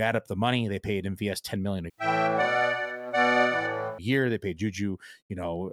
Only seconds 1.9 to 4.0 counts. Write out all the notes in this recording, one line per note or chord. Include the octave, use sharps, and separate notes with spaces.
A2 E3 E5 G5
B2 D5 F#5
B2
B2 D5 F#5
A2 E3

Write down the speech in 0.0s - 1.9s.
add up the money; they paid MVS 10 million a